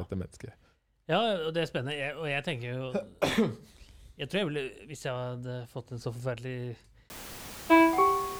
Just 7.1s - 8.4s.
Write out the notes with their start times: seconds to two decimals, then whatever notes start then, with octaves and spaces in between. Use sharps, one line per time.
7.70 E4
7.93 F#5
7.98 G4 G5